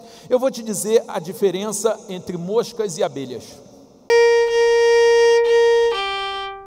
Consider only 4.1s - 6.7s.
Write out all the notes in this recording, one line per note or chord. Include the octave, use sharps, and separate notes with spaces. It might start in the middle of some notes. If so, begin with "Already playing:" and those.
Already playing: A#4
A#4
A#4
G4